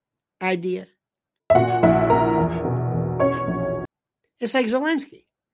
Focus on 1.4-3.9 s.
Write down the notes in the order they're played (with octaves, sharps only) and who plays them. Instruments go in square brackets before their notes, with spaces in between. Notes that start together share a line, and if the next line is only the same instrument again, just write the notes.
[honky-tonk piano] E5
A#2 F#4 F#5
A#1 E4 E5
A#3 A#4 A#5
E2
B2
E2
C#4 C#5 C#6
A#1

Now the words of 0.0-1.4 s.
idea?